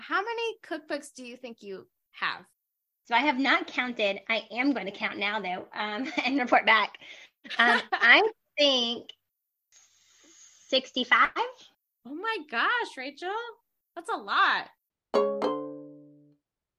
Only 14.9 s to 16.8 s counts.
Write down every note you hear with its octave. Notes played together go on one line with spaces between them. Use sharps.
C#3 G#3 C#5
D3 C5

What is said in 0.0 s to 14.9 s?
How many cookbooks do you think you have? So I have not counted. I am going to count now though, um, and report back. Um, I think 65. Oh my gosh, Rachel. That's a lot.